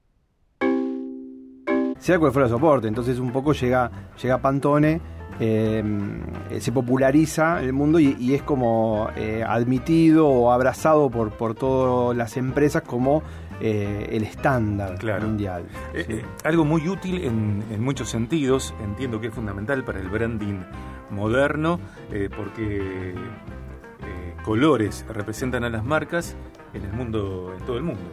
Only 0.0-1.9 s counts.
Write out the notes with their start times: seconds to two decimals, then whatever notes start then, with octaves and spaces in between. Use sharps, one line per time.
0.61 C4 E4 G4 C5
1.67 C4 E4 G4 D5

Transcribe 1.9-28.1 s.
Sea cual fuera el soporte. Entonces un poco llega, llega Pantone, eh, se populariza el mundo y, es como eh, admitido o abrazado por, por todas las empresas como el estándar mundial. algo muy útil en, en, muchos sentidos, entiendo que es fundamental para el branding moderno, porque colores representan a las marcas en el mundo, en todo el mundo.